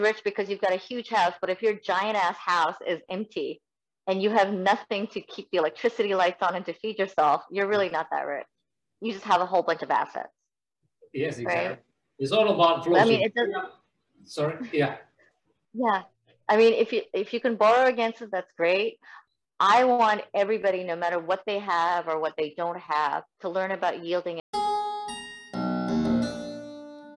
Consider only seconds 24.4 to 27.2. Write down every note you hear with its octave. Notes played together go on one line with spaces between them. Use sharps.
G#4
A#5
B1
D#2
A#1
D4